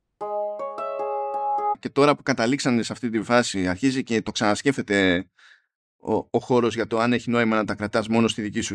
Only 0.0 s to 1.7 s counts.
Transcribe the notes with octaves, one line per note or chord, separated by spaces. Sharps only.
G#3
C#5
E5
G#4
G#5
G#4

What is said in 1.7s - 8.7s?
Και τώρα που καταλήξανε σε αυτή τη φάση αρχίζει και το ξανασκέφτεται ο, ο χώρος για το αν έχει νόημα να τα κρατάς μόνο στη δική σου